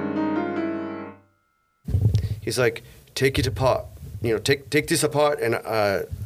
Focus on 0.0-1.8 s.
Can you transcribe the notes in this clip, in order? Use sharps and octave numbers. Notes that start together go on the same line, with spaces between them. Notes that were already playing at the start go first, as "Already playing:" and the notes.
Already playing: G2 D#3 G#3 C#4
D#4
F4
E4